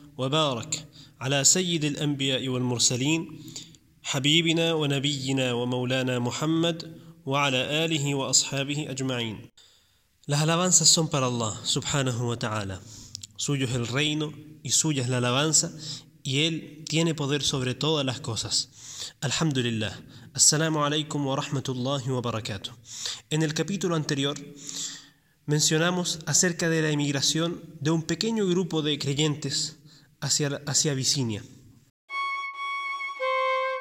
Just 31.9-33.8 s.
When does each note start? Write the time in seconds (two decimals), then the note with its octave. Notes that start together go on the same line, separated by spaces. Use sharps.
32.11 C#6
32.56 C#6
33.19 C5 C#6